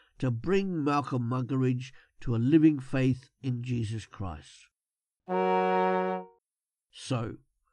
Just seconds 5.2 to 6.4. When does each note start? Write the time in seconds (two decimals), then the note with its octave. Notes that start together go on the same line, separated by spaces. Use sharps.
5.31 F#3 F#4 A#4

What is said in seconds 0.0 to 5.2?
to bring Malcolm Muggeridge to a living faith in Jesus Christ.